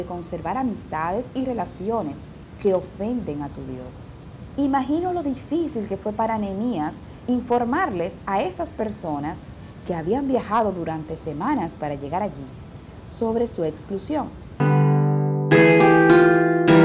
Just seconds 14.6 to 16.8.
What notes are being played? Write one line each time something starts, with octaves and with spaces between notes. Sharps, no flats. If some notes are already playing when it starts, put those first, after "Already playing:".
Already playing: D3 G3 B3
E3 A3 G#4
G4
F4
E3 G3 A#4